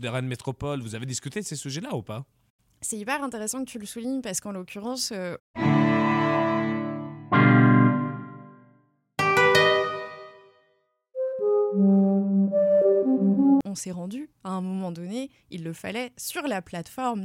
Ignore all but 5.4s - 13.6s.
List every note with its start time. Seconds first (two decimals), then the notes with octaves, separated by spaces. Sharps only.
5.57 A2 D3 E4
7.32 B2 D3 G3 F4
9.19 G4
9.37 B4
9.55 D#5
11.16 C5
11.40 G#4
11.72 G3
12.30 G3
12.50 D5
12.83 G4
13.04 C4
13.19 G3
13.36 C#4